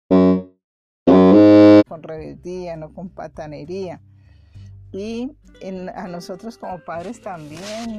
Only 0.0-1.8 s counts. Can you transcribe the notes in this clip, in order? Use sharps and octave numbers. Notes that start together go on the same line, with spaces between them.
F#2
F2
F#2
G#2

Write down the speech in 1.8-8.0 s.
con rebeldía, no con patanería. Y a nosotros como padres también